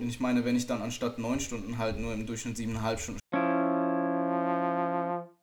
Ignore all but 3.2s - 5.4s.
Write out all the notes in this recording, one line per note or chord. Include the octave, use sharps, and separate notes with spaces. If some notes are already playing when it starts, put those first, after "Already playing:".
F3 C#4 E4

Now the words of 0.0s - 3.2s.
Und ich meine, wenn ich dann anstatt neun Stunden halt nur im Durchschnitt siebeneinhalb Stunden